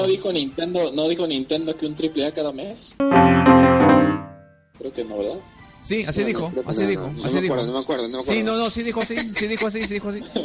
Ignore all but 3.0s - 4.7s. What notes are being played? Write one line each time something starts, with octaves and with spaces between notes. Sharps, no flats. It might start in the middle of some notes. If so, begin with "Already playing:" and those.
Already playing: C#4
F2 C3 F3
F2 C3 F3 C4
C4
G2 D#3 B3
C4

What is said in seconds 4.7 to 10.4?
Creo que no, ¿verdad? Sí, así No, no, dijo, que así no, dijo, no, no así me dijo. acuerdo, no me acuerdo, no me acuerdo. Sí, no, no, sí dijo así, sí dijo así, sí dijo así.